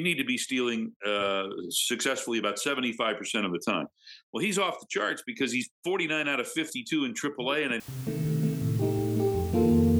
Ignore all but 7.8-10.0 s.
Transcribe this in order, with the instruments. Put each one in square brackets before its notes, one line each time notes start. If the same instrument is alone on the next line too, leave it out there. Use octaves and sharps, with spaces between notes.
[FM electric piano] C3
D#3 A3
C3
D#3 A3
A2
A3 D#4 G4
A2
A3 D#4 G4
F2
D#3 A#3 F4 A4
F2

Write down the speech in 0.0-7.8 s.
need to be stealing uh, successfully about 75% of the time. Well, he's off the charts because he's 49 out of 52 in AAA, and I